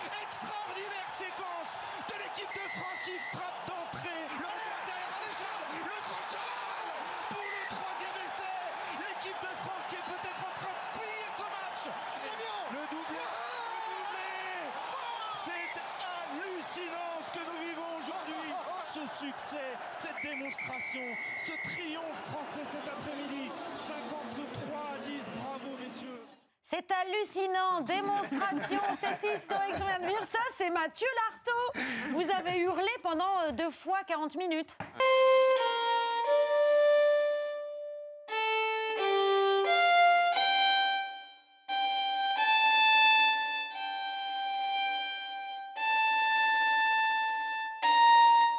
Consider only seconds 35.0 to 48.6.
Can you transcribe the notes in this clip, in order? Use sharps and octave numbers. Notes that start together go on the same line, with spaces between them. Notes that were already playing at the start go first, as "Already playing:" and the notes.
Already playing: C5
A#4
D5
A4
G4
F5
G5
G5
A5
G5
A5
A#5